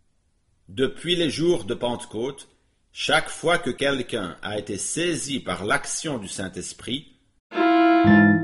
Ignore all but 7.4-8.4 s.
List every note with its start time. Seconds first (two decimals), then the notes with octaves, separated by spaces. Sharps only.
7.51 E4 F4
8.04 G#2 E3 A6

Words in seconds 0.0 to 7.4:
Depuis les jours de Pentecôte, chaque fois que quelqu'un a été saisi par l'action du Saint-Esprit,